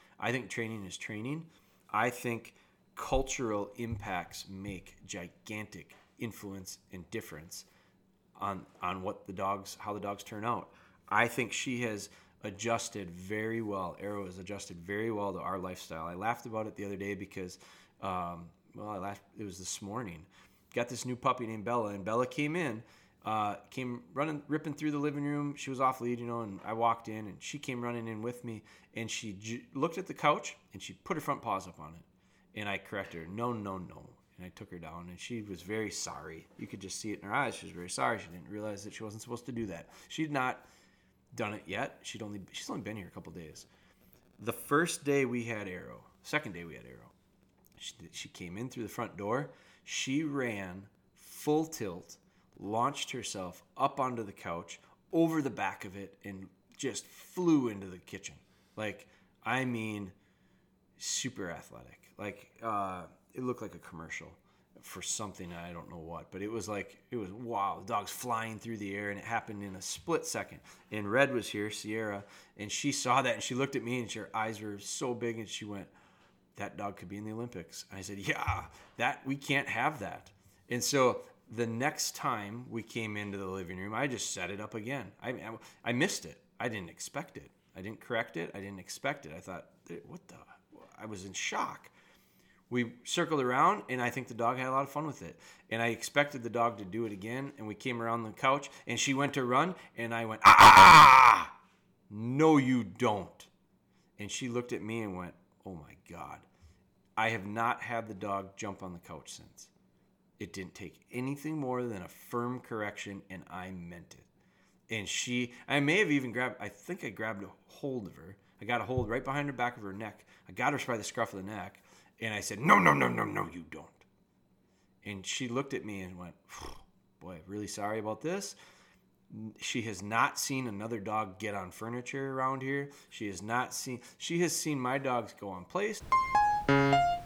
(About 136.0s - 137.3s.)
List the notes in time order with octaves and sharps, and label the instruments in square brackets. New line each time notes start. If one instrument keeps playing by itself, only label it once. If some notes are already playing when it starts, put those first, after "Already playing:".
[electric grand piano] C6
G#5
C#3
F5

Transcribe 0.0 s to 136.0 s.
I think training is training. I think cultural impacts make gigantic influence and difference on on what the dogs how the dogs turn out. I think she has adjusted very well. Arrow has adjusted very well to our lifestyle. I laughed about it the other day because, um, well, I laughed. It was this morning. Got this new puppy named Bella, and Bella came in, uh, came running, ripping through the living room. She was off lead, you know, and I walked in, and she came running in with me, and she j- looked at the couch, and she put her front paws up on it, and I corrected her, no, no, no, and I took her down, and she was very sorry. You could just see it in her eyes. She was very sorry. She didn't realize that she wasn't supposed to do that. She did not done it yet. She'd only she's only been here a couple days. The first day we had Arrow, second day we had Arrow, she, she came in through the front door. She ran full tilt, launched herself up onto the couch, over the back of it, and just flew into the kitchen. Like I mean, super athletic. Like. Uh, it looked like a commercial for something I don't know what, but it was like it was wow, the dog's flying through the air and it happened in a split second. And Red was here, Sierra, and she saw that and she looked at me and her eyes were so big and she went, "That dog could be in the Olympics." I said, "Yeah, that we can't have that." And so the next time we came into the living room, I just set it up again. I I missed it. I didn't expect it. I didn't correct it. I didn't expect it. I thought, "What the?" I was in shock we circled around and I think the dog had a lot of fun with it. And I expected the dog to do it again. And we came around the couch and she went to run and I went, ah, no, you don't. And she looked at me and went, oh my God. I have not had the dog jump on the couch since. It didn't take anything more than a firm correction and I meant it. And she, I may have even grabbed, I think I grabbed a hold of her. I got a hold right behind the back of her neck. I got her by the scruff of the neck and I said, No, no, no, no, no, you don't. And she looked at me and went, Boy, really sorry about this. She has not seen another dog get on furniture around here. She has not seen, she has seen my dogs go on place.